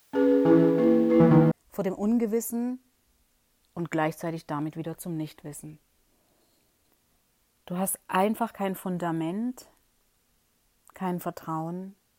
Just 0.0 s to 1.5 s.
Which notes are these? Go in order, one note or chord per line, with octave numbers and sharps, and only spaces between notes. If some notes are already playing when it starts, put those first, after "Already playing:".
C#4 G#4 B4
E3 C#4 G#4 B4
A#3 E4 B4
A#3 E4 B4
E3
D#3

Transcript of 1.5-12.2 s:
vor dem Ungewissen und gleichzeitig damit wieder zum Nichtwissen. Du hast einfach kein Fundament, kein Vertrauen,